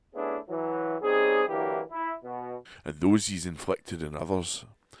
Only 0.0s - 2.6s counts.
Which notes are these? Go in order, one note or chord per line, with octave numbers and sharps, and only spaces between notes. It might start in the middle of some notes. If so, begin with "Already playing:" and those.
A3 B3 C#4 D4 E4 G#4
E3 F#3 E4
G3 C4 C#4 D#4 G#4
D3 E3 F#3 A#3 E4 G4
E4
B2